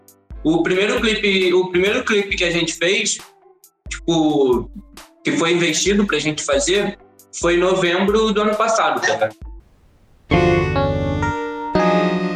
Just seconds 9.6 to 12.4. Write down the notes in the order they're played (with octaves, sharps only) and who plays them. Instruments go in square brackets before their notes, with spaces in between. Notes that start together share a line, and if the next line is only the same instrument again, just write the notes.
[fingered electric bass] G1 E2 D3 [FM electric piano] F3 C6 C#6 [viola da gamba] D4 F#4
[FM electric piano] C#4 [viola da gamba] D4
[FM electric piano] A#4
[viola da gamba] F3 D4 D#5 [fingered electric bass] F#3 [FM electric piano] D#4 G#4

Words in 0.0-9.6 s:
O primeiro clipe, o primeiro clipe que a gente fez, tipo, que foi investido pra gente fazer, foi em novembro do ano passado, cara.